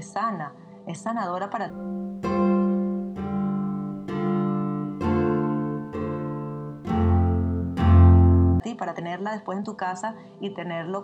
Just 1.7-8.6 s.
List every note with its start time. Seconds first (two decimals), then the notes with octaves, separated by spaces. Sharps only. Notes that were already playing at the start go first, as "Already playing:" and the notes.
Already playing: G3 F4 C5
2.23 G3 F4 C5
3.16 D3 G3 F4
4.08 D3 G3 F4
5.01 D3 A3 F4 C5
5.93 D3 A3 F4 C5
6.85 F2 C3 A3 F4
7.77 F2 C3 A3 F4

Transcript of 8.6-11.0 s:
ti, para tenerla después en tu casa y tenerlo